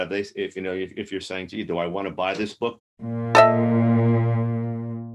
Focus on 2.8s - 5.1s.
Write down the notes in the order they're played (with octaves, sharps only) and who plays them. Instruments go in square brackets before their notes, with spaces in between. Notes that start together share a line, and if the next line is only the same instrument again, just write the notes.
[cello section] A#2
[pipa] A4 D#5 E5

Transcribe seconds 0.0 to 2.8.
If they if you know if, if you're saying gee do i want to buy this book?